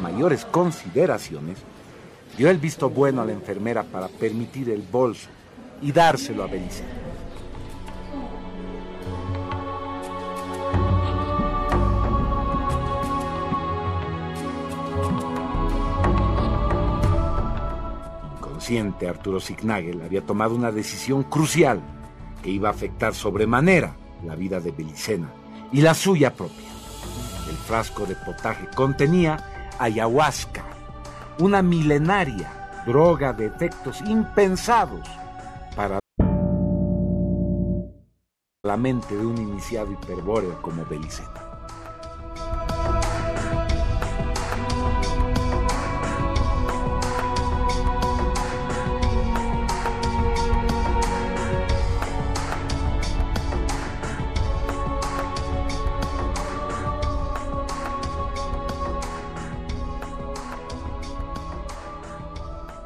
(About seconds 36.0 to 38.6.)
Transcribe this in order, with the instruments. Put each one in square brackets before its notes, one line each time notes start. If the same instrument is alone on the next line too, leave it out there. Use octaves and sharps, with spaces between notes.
[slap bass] A#1 F#2 D3 G3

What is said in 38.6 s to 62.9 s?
la mente de un iniciado hiperbóreo como Belicena.